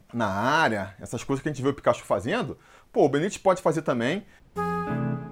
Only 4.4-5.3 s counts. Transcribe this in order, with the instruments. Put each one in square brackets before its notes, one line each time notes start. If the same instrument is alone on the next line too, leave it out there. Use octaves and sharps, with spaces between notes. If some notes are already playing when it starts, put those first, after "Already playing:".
[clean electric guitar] F2 [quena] G#4
[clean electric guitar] C3 E3 A3 D4